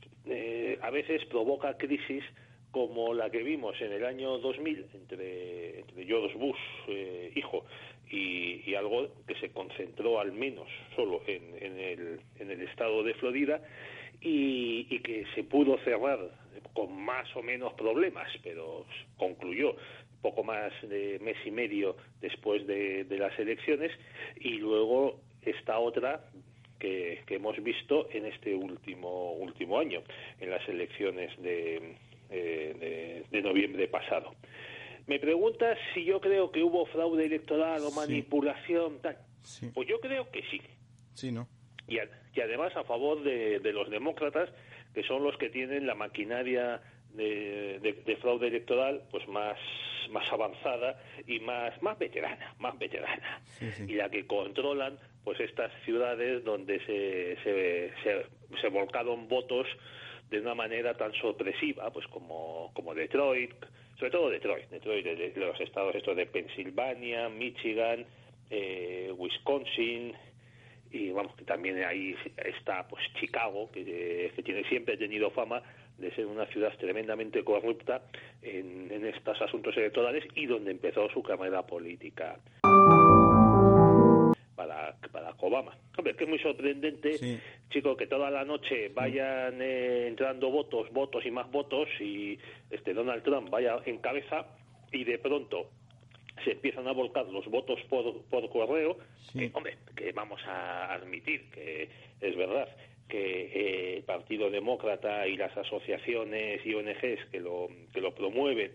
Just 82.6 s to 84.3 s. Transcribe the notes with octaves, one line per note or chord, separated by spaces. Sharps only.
G3 D6
E3 D6
A1
A2
G3
E3
A#3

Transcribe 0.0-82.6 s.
eh, a veces provoca crisis como la que vimos en el año 2000 entre, entre George Bush, eh, hijo, y, algo que se concentró al menos solo en, en, el, en el estado de Florida y, y, que se pudo cerrar con más o menos problemas, pero concluyó poco más de mes y medio después de, las elecciones y luego esta otra que, hemos visto en este último último año en las elecciones de, eh, de, noviembre pasado. Me preguntas si yo creo que hubo fraude electoral o manipulación, tal. Pues yo creo que sí. Sí, ¿no? Y, y además a favor de, de los demócratas, que son los que tienen la maquinaria de, fraude electoral pues más más avanzada y más más veterana más veterana y la que controlan pues estas ciudades donde se, se, se, volcaron votos de una manera tan sorpresiva pues como, como Detroit sobre todo Detroit Detroit de, los estados estos de Pensilvania Michigan eh, Wisconsin y vamos que también ahí está pues Chicago que, que tiene siempre tenido fama de ser una ciudad tremendamente corrupta en, estos asuntos electorales y donde empezó su carrera política